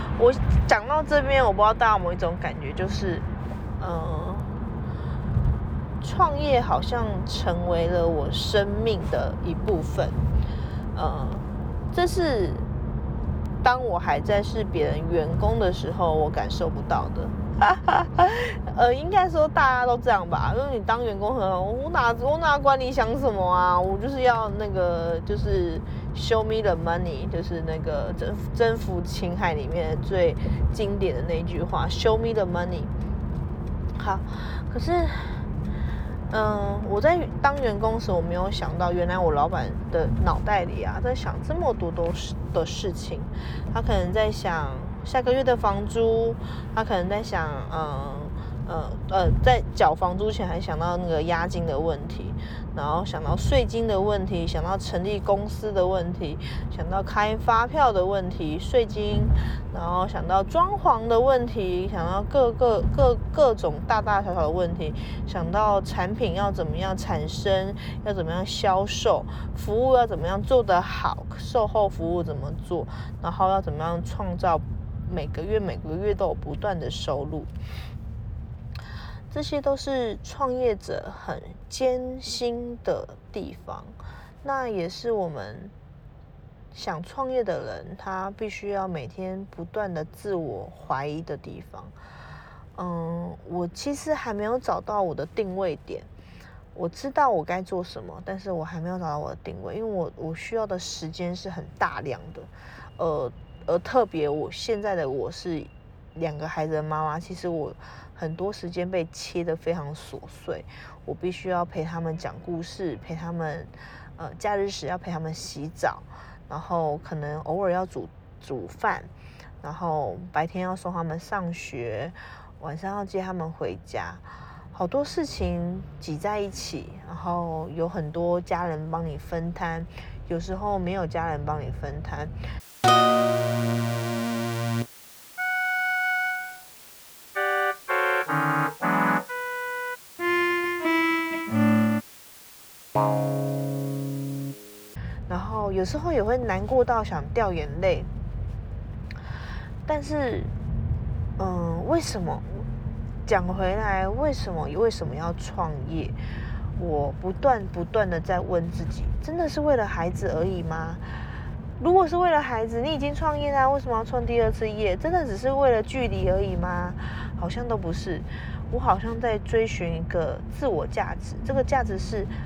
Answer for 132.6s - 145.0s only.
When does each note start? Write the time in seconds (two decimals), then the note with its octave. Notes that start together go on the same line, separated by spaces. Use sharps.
132.84 A#2 F#4 D#5
135.39 F#5
137.35 G4 D5 F#5
137.88 F#4 A4 C5 C#5 F5 G5
138.28 D3 D#3 C#4 D#4
138.81 E3 F#3 G#3 B3 D4
139.28 B4
140.21 F4
140.82 E4
141.48 A2 D4
142.95 G#2 C#3